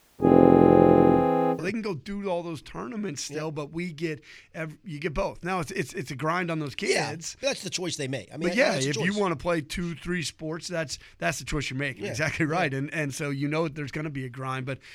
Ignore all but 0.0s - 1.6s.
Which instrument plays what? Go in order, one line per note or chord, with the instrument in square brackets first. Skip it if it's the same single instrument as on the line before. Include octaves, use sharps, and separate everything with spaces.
[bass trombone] F1 [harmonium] E3 C4 G#4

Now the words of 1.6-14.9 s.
sure. They can go do all those tournaments still, but we get ev you get both. Now it's it's it's a grind on those Yeah, kids. that's the choice they make. I mean, But yeah, if you want to play two, three sports, that's that's the choice you're making. Yeah, Exactly right. And and so you know there's going to be a grind, but